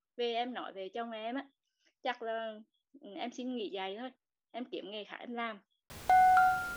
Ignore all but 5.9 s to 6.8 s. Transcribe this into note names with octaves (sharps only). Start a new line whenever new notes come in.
F#5
F6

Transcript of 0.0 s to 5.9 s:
về em nói về chồng em á. Chắc là ừ, em xin nghỉ dạy thôi em kiếm nghề khác em làm.